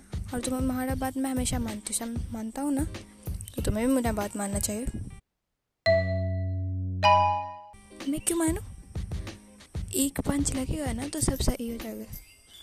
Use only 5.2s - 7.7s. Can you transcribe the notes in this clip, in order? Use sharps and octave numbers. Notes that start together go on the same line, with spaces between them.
F#2 E5
D#5 G#5 B5